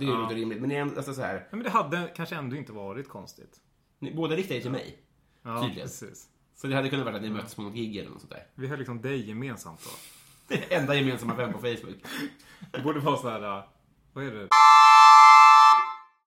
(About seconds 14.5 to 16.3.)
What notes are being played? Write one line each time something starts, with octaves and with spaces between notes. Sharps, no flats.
A5 C6 D6 E6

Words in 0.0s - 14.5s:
Det är Ja. rimligt. Men det är ändå- alltså så här. Nej, men det hade kanske ändå inte varit konstigt. Ni, båda riktar ju till mig. Ja, Tydligen. precis. Så det hade kunnat vara att ni möttes på något gig eller något sånt där. Vi har liksom dig gemensamt då. Det enda gemensamma vän på Facebook. Det borde vara så här. Vad är det?